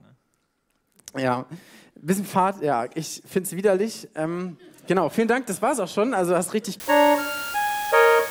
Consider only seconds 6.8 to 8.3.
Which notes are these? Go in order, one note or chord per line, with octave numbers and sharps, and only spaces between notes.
D4 C#5 A#5
F6
G#5
A#4 C#5 D#5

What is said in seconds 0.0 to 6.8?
ne? Ja, ein bisschen Fahrt, ja, ich finde es widerlich. Ähm, genau, vielen Dank, das war es auch schon. Also, das ist richtig